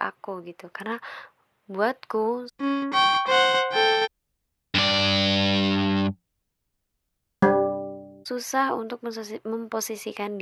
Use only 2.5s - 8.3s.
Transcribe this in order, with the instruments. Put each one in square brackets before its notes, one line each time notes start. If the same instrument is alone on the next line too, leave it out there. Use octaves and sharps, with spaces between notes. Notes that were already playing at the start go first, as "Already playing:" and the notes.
[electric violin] C#4
G5 C#6
C5 F#5
A4 G5
[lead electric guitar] G2 D5
[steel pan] G3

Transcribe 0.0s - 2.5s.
aku gitu. Karena buatku